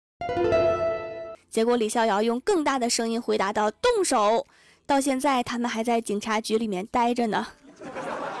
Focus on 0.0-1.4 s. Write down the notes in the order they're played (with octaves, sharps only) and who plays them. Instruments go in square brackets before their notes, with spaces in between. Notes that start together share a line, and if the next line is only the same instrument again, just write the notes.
[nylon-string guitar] F5
B4
F4
A4
E5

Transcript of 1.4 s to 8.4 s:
结果李逍遥用更大的声音回答道：“动手！”到现在他们还在警察局里面待着呢。